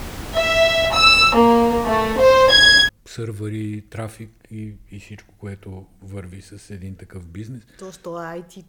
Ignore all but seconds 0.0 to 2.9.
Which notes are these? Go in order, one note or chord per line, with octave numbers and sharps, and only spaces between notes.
E5
E6
A#3
A3
C5
G#6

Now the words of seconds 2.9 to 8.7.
сървъри, трафик и, и всичко, което върви с един такъв бизнес. Тоест, то е IT.